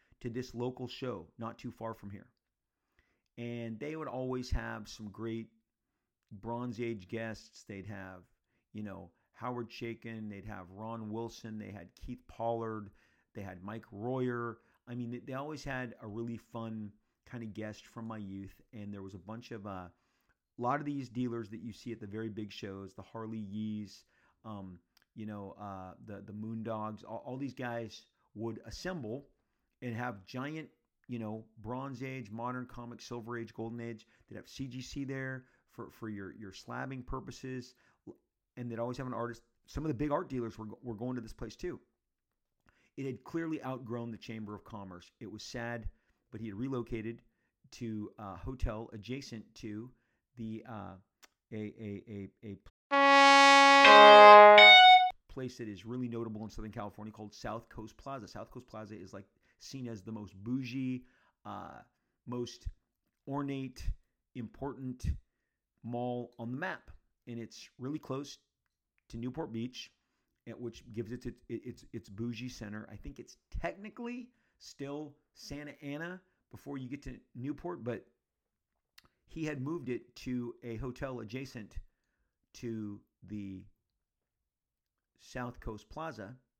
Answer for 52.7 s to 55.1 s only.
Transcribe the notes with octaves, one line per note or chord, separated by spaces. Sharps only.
C#4
G#3 C5
F#5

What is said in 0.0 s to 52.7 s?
to this local show not too far from here. And they would always have some great Bronze Age guests. They'd have, you know, Howard Chaykin, they'd have Ron Wilson, they had Keith Pollard, they had Mike Royer. I mean, they always had a really fun kind of guest from my youth. And there was a bunch of, uh, a lot of these dealers that you see at the very big shows, the Harley Yees, um, you know, uh, the the Moondogs, all, all these guys would assemble and have giant, you know, Bronze Age, Modern Comic, Silver Age, Golden Age. They'd have CGC there for, for your, your slabbing purposes. And they'd always have an artist. Some of the big art dealers were, were going to this place too. It had clearly outgrown the Chamber of Commerce. It was sad, but he had relocated to a hotel adjacent to the uh, a, a, a, a